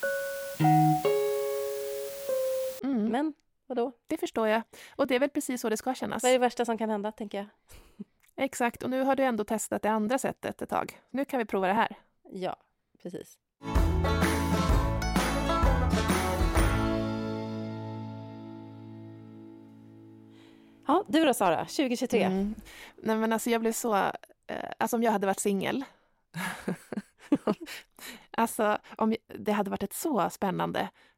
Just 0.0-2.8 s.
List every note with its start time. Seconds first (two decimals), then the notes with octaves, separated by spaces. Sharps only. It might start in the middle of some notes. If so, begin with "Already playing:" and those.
0.03 C#5 F#6
0.61 C#2 D#3 F#5
1.05 G#4 C#5
2.29 C5